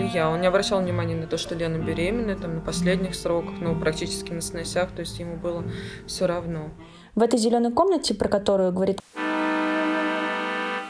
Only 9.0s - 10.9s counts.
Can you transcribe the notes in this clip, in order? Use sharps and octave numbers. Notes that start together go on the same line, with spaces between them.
G3 A3 B3 D#4